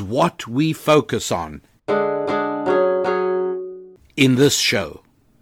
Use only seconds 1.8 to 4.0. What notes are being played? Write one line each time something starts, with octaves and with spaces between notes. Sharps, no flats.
D3 G#3 D4 G#4
D3 G#3 D4 G#4
F#3 C#4 G#4
F#3 C#4 G#4